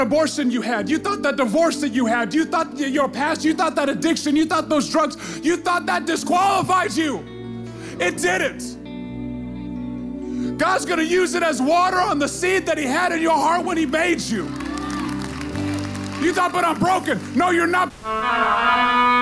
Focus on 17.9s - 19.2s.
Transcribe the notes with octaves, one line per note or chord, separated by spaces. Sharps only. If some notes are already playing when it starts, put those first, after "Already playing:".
A3
B3
A#3
A3
G#3
A#3
B3
B3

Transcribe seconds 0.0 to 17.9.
abortion you had. You thought that divorce that you had. You thought your past. You thought that addiction. You thought those drugs. You thought that disqualified you. It didn't. God's gonna use it as water on the seed that He had in your heart when He made you. You thought, but I'm broken. No, you're not